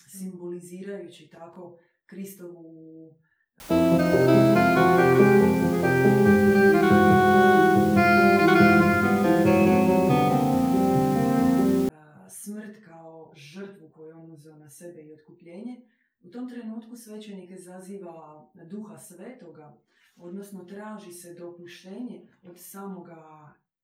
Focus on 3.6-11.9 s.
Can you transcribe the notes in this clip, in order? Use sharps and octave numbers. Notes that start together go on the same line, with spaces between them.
F2 E4
F3
D#4
C3
E4
G#3
F2 F4
F3 F#4
C3 G4
F#4
G#3 G4
F2
F3
G#4
C3 G4
G#3
G#2 G4
G3
G4
E3
F4
F#4
G#2
G#2
G3
E3
G#2
G#2 F4
G3
E3 F4
F#4
F4
G#2
G#2 F4
G3 B3
E3 F3
G#2 F#3
F2 F#3
F#3 G3
D3 B3
A#3 C4
F2
G3
D3
A#3
F2
G3